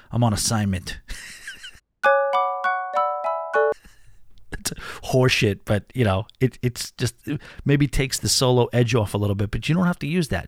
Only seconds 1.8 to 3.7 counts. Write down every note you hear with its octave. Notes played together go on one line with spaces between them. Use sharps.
C#5 G#5 D6 F#6
F#5 B5 D6
F#5 C#6 F#6
D5 F#5 B5 E6
E5 G#5 B5 E6
A4 D5 G#5 C#6 F#6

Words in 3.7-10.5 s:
it's horseshit, but you know, it it's just it maybe takes the solo edge off a little bit, but you don't have to use that.